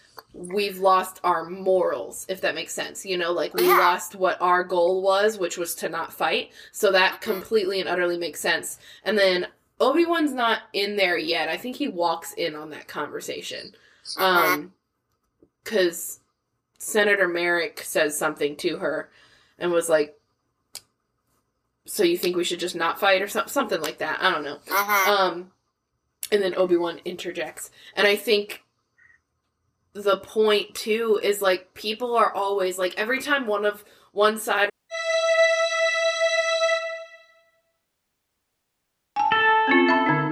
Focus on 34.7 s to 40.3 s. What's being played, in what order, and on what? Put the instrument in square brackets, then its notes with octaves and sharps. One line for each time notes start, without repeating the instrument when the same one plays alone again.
[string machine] E5 B6
[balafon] G#5 A5
[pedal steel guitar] A4
[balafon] C4 C#4 F4
E5 B5
D3 D#4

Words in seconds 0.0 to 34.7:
we've lost our morals, if that makes sense. You know, like, we Yeah. lost what our goal was, which was to not fight. So that completely and utterly makes sense. And then Obi Wan's not in there yet. I think he walks in on that conversation. Um, because Senator Merrik says something to her and was like, "So you think we should just not fight or some- something like that?" I don't know. Mhm. Um, and then Obi Wan interjects, and I think the point too is like people are always like every time one of one side